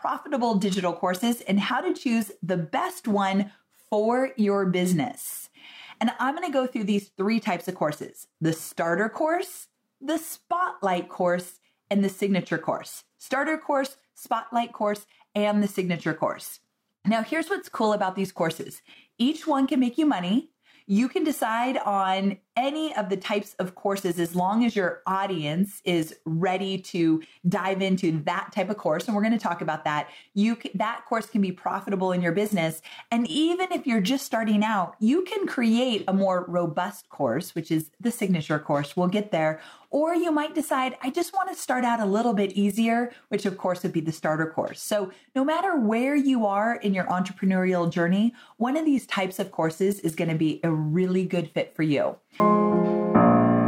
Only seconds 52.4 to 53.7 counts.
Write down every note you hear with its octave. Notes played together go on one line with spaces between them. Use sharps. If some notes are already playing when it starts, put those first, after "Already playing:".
Already playing: F3 G#3 C6
F3
A#1